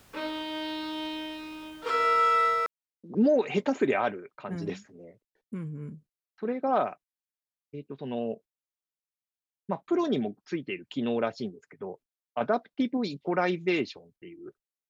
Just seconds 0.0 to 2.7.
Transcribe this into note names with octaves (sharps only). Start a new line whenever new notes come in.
D#4
A#4 E5